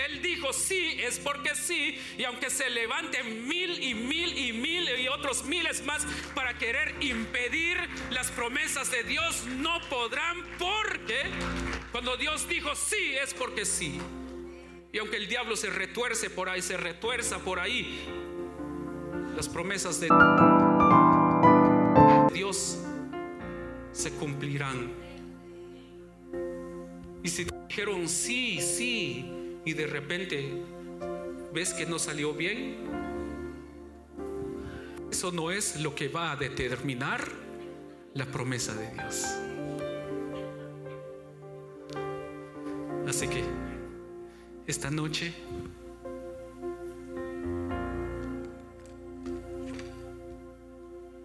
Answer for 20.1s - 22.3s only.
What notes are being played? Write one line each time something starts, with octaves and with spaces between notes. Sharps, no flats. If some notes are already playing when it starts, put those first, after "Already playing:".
Already playing: E3 G3 B3 D4 D6 E6
F6
E3 G3 B3 D4 E6
D6
E3 G3 B3 D4 C6
E3 G3 B3 D4 B5
D3 A3 C4 A5